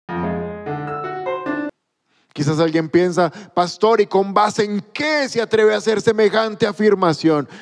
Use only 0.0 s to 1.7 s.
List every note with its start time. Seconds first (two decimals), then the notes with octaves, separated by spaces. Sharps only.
0.09 F2
0.23 G#3
0.66 D3
0.87 E6
1.04 F#4
1.26 C5
1.46 D4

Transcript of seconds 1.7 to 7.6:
Quizás alguien piensa, pastor, ¿y con base en qué se atreve a hacer semejante afirmación?